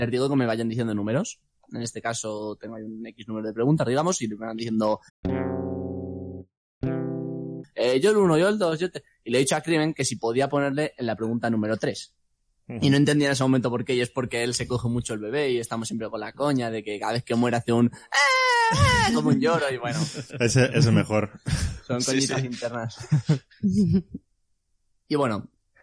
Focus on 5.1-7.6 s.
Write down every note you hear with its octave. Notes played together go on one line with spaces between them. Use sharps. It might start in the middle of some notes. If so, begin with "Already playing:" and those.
F#2 C3
C3 E3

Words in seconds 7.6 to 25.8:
eh, yo el 1, yo el 2, yo el 3. Y le he dicho a Crimen que si podía ponerle en la pregunta número 3. Y no entendía en ese momento por qué, y es porque él se coge mucho el bebé y estamos siempre con la coña de que cada vez que muere hace un "Ah", como un lloro y bueno, Ese es el mejor. son Sí, coñitas sí. internas. y bueno,